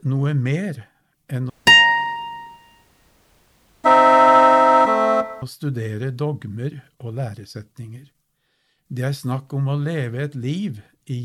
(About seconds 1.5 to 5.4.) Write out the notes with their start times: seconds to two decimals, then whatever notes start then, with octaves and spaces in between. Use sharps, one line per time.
1.67 A#5
3.85 C4 D#4 E5
4.86 A3 C4 E5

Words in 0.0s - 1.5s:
noe mer enn